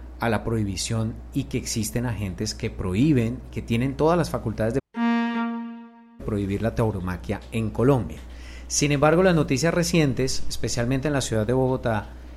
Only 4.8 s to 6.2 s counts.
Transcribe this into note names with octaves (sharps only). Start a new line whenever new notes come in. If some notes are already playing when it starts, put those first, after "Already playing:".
A#3